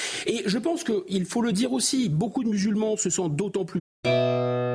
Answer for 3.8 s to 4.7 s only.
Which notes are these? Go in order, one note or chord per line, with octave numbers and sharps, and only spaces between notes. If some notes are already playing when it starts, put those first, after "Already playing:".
B2 E5 D6